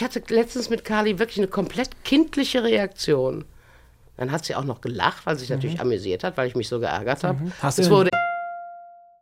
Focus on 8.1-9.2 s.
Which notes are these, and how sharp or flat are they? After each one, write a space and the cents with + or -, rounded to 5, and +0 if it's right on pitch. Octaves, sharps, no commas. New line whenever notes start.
F5 -5